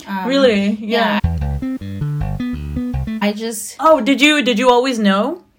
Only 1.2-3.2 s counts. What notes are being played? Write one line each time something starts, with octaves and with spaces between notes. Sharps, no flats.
E2
C#2
C4
G2
D3
G1
B3
D2
B3
C2
A3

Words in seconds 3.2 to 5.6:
I just oh, did you did you always know?